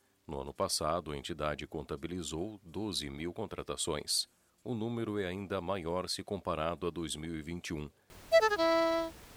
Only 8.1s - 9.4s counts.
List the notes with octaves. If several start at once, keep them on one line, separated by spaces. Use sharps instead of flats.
E5
A4
G#4
E4